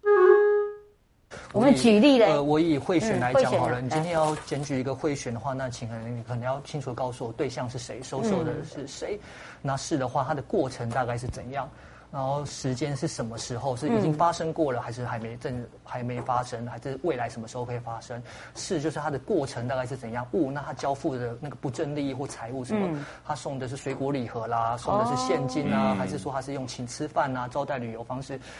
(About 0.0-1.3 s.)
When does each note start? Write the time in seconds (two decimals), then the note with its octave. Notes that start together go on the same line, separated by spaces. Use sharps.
0.06 G#4
0.16 F#4
0.26 G#4